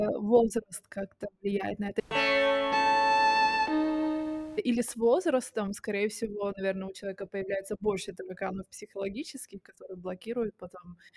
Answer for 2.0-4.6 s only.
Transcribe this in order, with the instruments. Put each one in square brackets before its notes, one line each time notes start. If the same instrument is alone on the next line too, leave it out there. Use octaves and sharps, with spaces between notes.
[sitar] A3 C#4
[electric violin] A5
D#4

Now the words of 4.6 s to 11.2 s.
Или с возрастом, скорее всего, наверное, у человека появляется больше тараканов психологических, которые блокируют потом